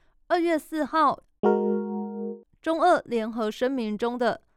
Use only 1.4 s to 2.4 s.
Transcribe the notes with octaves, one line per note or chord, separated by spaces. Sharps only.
G#3 F#4 A#4